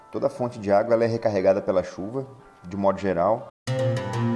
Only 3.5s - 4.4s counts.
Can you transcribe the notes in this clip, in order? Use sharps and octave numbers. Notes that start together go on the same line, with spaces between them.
C3
A#2
G2
A#2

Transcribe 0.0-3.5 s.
Toda fonte de água é recarregada pela chuva, de modo geral.